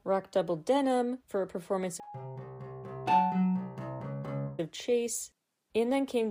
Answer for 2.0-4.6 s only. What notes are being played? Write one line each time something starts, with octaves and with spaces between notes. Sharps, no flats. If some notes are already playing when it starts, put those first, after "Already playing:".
Already playing: G#5
C3
C2
C2
C2
F#3 F#5 A5
F#3
C2
C2
C#2
C#2